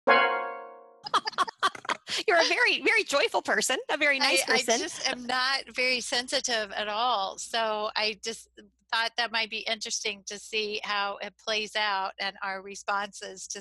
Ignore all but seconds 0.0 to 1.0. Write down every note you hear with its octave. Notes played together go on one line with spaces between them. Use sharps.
A#4 C5 C#5 F5 F#5 G#5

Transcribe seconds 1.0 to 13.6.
You're a very, very joyful person, a very nice I, person. I just am not very sensitive at all. So I just thought that might be interesting to see how it plays out and our responses to